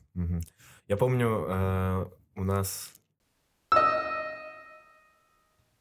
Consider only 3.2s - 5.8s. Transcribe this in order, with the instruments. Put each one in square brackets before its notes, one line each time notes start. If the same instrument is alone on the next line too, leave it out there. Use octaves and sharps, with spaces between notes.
[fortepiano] D#5 E6